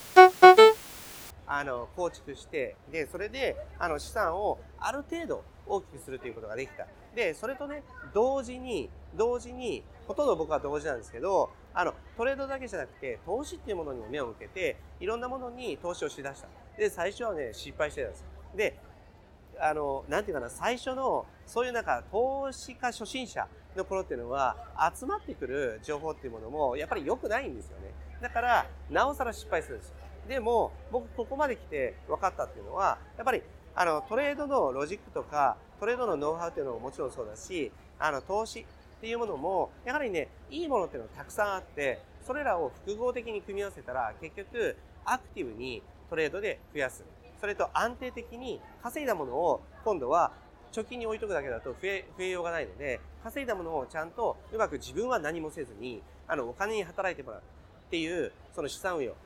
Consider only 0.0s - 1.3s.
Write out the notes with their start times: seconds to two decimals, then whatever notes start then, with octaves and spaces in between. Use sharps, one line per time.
0.17 F#4
0.43 F#4
0.58 A4